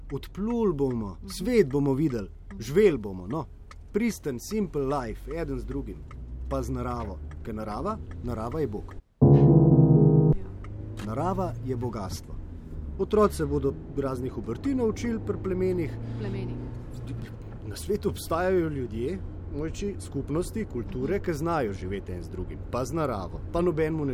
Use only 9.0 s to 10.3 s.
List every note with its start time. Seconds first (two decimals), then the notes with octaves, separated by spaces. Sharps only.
9.22 C#2 D3
9.46 D#3 E3
9.71 C3 D#3
9.95 G#3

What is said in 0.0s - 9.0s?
Odplul bomo, svet bomo videli, živeli bomo. No. Pristen, simple life, eden z drugim, pa z naravo, ker narava, narava je Bog.